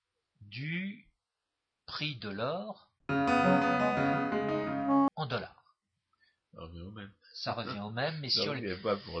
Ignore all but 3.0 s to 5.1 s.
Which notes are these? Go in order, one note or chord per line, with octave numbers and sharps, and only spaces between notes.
C#3
B3
C#3 F#3
B3
G#3 B3
C#3
C#3
G#3
D#4
C#3
C#4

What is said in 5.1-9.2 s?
en dollars. Ça revient au même. Ça revient au même, mais Ça revient pas pour